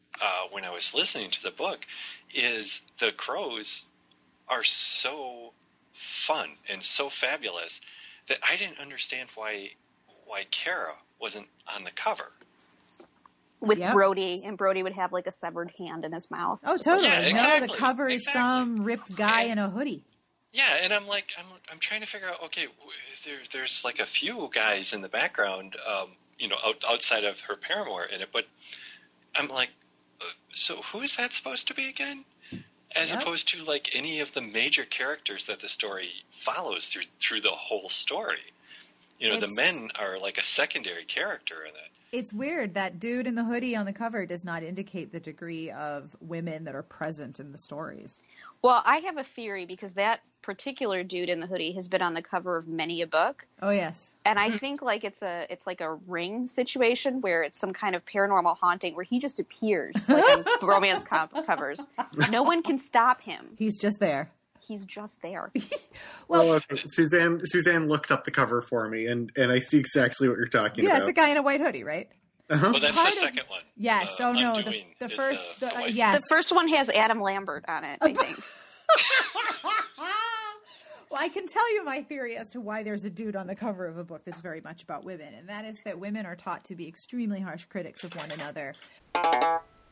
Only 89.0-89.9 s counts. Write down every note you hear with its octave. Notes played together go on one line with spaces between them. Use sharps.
F3
E3
B2
E3